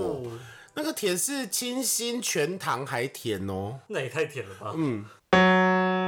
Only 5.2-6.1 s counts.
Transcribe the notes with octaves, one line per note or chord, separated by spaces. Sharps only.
F#3